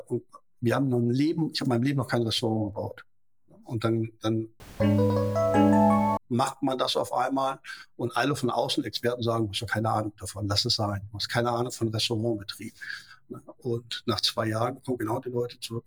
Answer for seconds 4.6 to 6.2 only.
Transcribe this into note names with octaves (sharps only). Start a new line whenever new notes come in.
G#2 G#3 D4 C#5
B4
B4
C#5
E5
G#2 G#3 D4 G#5
A5
C#6